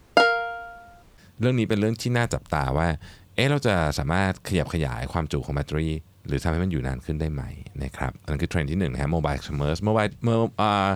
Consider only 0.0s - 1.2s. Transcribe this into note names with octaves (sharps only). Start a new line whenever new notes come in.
A#4 F5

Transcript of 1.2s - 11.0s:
เรื่องนี้เป็นเรื่องที่น่าจับตาว่าเอ๊ะเราจะสามารถขยับขยายความจุของแบตเตอรี่หรือทำให้มันอยู่นานขึ้นได้ไหม นะครับอันนั้นคือเทรนด์ที่หนึ่งนะฮะ mobile commerce mobile เมอ